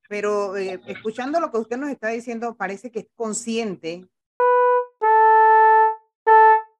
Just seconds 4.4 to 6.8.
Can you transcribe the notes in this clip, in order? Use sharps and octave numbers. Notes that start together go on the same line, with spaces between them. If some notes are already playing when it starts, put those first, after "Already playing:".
Already playing: B4
A4
A4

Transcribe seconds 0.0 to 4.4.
Pero eh, escuchando lo que usted nos está diciendo, parece que es consciente